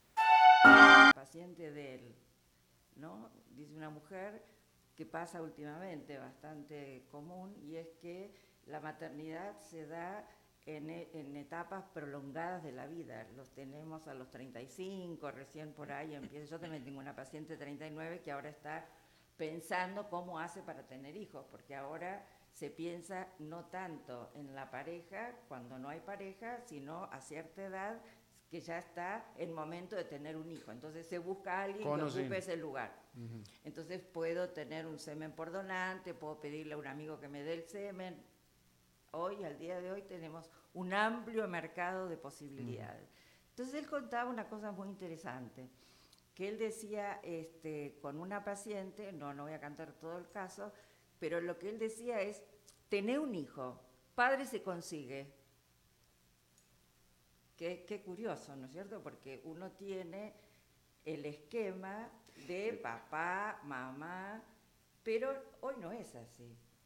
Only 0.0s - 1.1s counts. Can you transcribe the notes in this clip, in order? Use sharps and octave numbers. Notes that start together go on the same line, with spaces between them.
F#5 A5
C#4 G4 D#5 C6 D6 F6 G6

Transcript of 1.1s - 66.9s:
paciente de él, ¿no? Dice una mujer que pasa últimamente bastante común y es que la maternidad se da e, en, etapas prolongadas de la vida. Los tenemos a los 35, recién por ahí empieza. Yo también tengo una paciente de 39 que ahora está pensando cómo hace para tener hijos, porque ahora se piensa no tanto en la pareja cuando no hay pareja, sino a cierta edad que ya está el momento de tener un hijo. Entonces se busca a alguien que ocupe ese lugar. Entonces puedo tener un semen por donante, puedo pedirle a un amigo que me dé el semen, hoy, al día de hoy, tenemos un amplio mercado de posibilidades. Entonces él contaba una cosa muy interesante, que él decía este, con una paciente, no, no voy a cantar todo el caso, pero lo que él decía es, tener un hijo, padre se consigue. Qué, qué curioso, ¿no es cierto? Porque uno tiene el esquema de papá, mamá, pero hoy no es así.